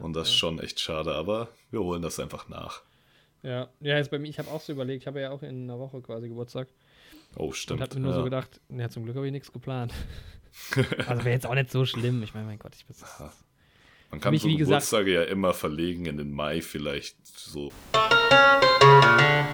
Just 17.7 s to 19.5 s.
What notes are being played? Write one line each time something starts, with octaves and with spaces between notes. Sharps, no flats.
A3
A#4
C#4
C5
C#3
A#2
D3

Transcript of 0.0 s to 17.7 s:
Und das ist schon echt schade, aber wir holen das einfach nach. Ja, ja, jetzt bei mir, ich habe auch so überlegt, ich habe ja auch in einer Woche quasi Geburtstag Oh, und stimmt. habe mir nur ja. so gedacht, ja, zum Glück habe ich nichts geplant. also wäre jetzt auch nicht so schlimm. Ich meine, mein Gott, ich bin. Man kann mich, so wie gesagt- Geburtstage ja immer verlegen in den Mai, vielleicht so